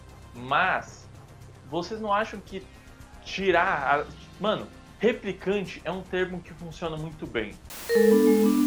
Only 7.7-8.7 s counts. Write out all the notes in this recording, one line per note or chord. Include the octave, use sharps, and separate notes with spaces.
A#4
G#3 A4
B3 D4
G#3
B3 D4